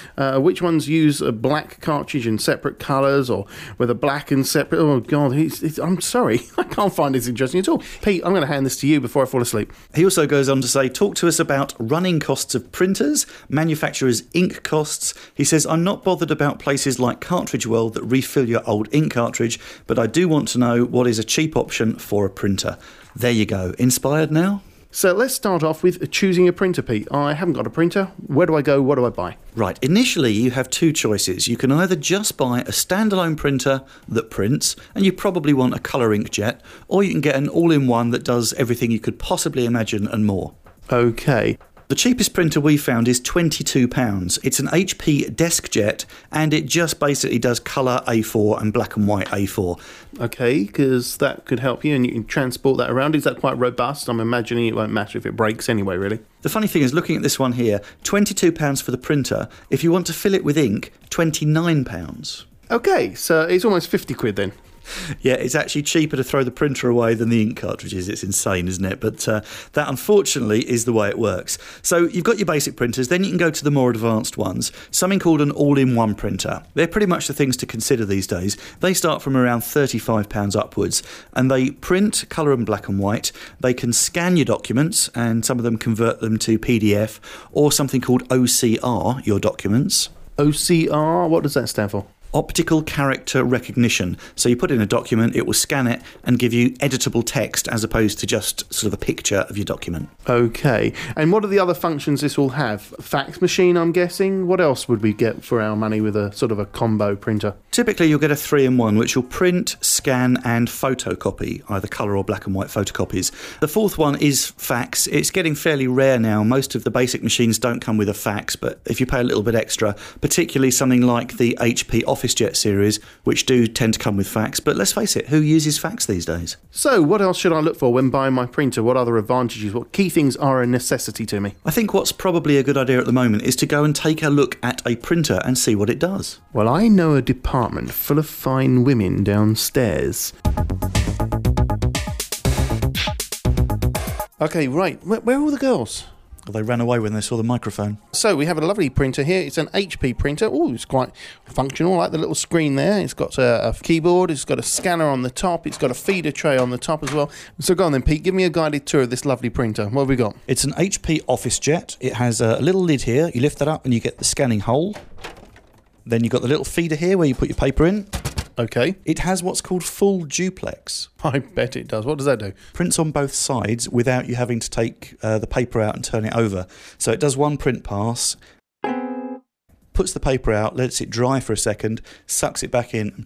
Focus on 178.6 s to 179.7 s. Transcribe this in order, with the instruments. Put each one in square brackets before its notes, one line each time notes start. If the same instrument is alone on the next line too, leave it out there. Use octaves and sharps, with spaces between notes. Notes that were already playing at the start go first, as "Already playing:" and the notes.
[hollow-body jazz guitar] B3 C4 G#4